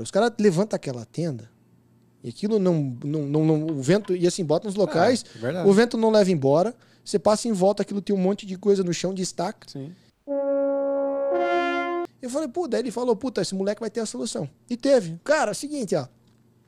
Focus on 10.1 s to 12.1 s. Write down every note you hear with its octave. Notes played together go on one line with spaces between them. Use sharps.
C#4
F4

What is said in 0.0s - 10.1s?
Os caras levantam aquela tenda e aquilo não, não, não, não- O vento. E assim, bota nos locais, É, o vento não leva embora. Você passa em volta, aquilo tem um monte de coisa no chão de estaca. Sim.